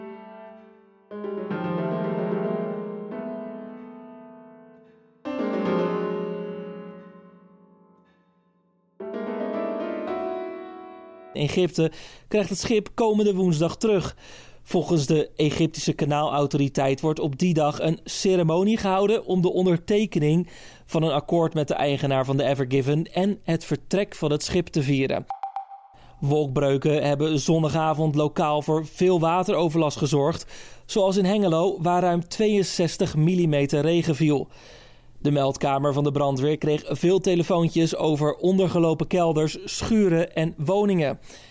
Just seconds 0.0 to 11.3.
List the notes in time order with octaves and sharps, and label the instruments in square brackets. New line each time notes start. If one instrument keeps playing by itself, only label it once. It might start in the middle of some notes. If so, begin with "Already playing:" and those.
Already playing: [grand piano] G3 A3
G#3
G3
F#3
D#3 F3
F3 G3
G3 A3
G#3 A#3
G3 A3
F#3 G#3
G3 A3
G#3 A#3
A3 B3
C4 D4
G#3 A#3
F#3 G#3
F3 G3
F#3 G#3
G3 A3
G#3 A#3
A3 B3
C#4 D#4
D4 E4
D#4 F4
E4 F#4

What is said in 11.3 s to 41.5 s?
Egypte, krijgt het schip komende woensdag terug. Volgens de Egyptische kanaalautoriteit wordt op die dag een ceremonie gehouden om de ondertekening van een akkoord met de eigenaar van de Ever Given en het vertrek van het schip te vieren. Wolkbreuken hebben zondagavond lokaal voor veel wateroverlast gezorgd, zoals in Hengelo, waar ruim 62 mm regen viel. De meldkamer van de brandweer kreeg veel telefoontjes over ondergelopen kelders, schuren en woningen.